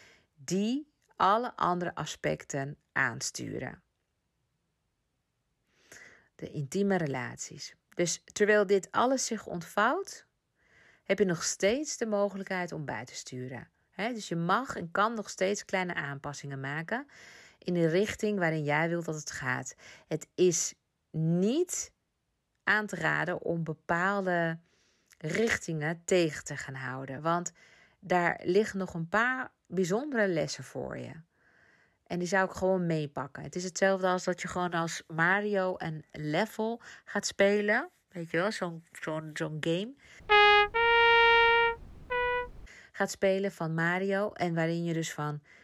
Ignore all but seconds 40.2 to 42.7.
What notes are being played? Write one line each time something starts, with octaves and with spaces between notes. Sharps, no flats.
G#4
A#4
B4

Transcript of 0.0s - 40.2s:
die alle andere aspecten aansturen. De intieme relaties. Dus terwijl dit alles zich ontvouwt, heb je nog steeds de mogelijkheid om bij te sturen. dus je mag en kan nog steeds kleine aanpassingen maken in de richting waarin jij wilt dat het gaat. Het is niet aan te raden om bepaalde richtingen tegen te gaan houden. Want daar liggen nog een paar bijzondere lessen voor je. En die zou ik gewoon meepakken. Het is hetzelfde als dat je gewoon als Mario een level gaat spelen. Weet je wel, zo'n zo'n zo'n game